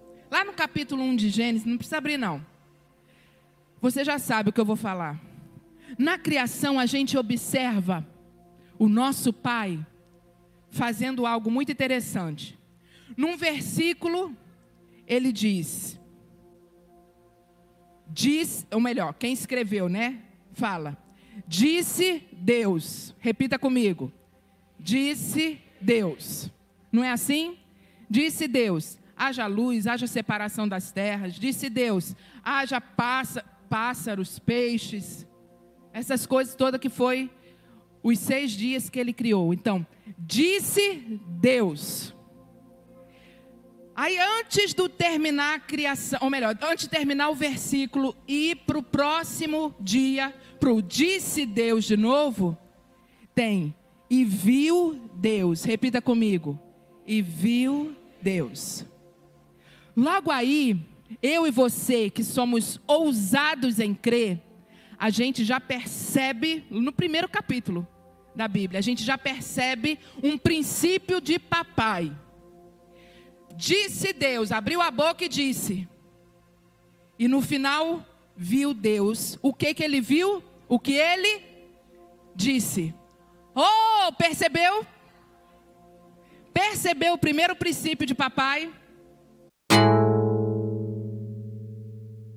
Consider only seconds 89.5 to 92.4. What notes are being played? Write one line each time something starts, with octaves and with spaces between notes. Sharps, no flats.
A2 G#3 E4 F#4 F#5 B5